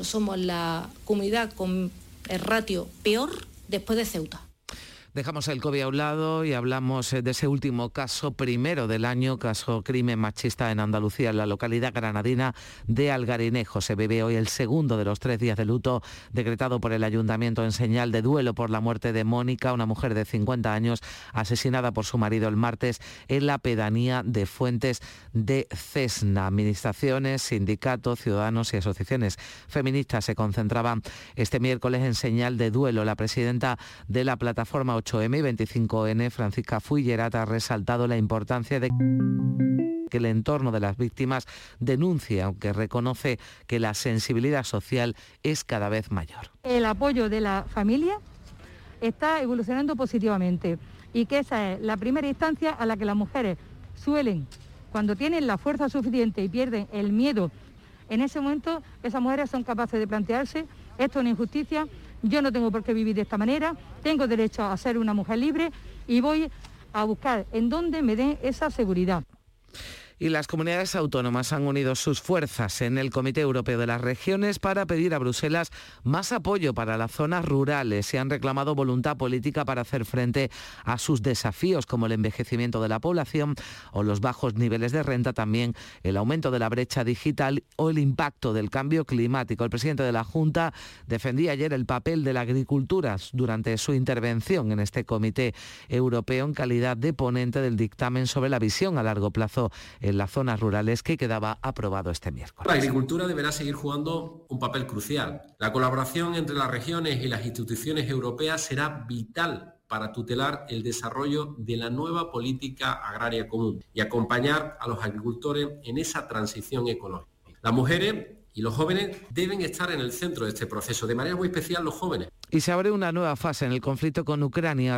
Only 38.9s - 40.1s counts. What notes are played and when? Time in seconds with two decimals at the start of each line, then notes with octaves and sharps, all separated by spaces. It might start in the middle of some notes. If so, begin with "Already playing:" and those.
Already playing: B2
39.00 C4
39.20 G3
39.39 C3
39.60 C4
39.79 E4